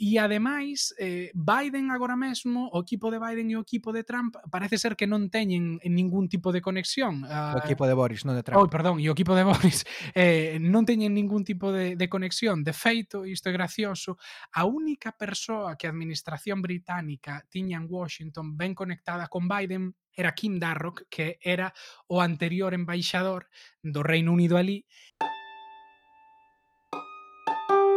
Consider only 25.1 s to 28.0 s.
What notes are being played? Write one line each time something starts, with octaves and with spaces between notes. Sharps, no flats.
A5
D#6
A5
G4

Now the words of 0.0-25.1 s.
E ademais, eh, Biden agora mesmo, o equipo de Biden e o equipo de Trump parece ser que non teñen ningún tipo de conexión. Ah, o equipo de Boris, non de Trump. Oh, perdón, e o equipo de Boris eh, non teñen ningún tipo de, de conexión. De feito, isto é gracioso, a única persoa que a administración británica tiña en Washington ben conectada con Biden era Kim Darroch, que era o anterior embaixador do Reino Unido ali,